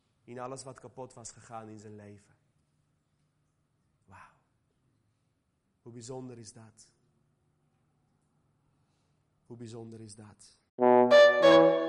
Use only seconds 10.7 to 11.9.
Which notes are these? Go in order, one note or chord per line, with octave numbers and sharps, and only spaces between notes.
B2
D5
E3 C#5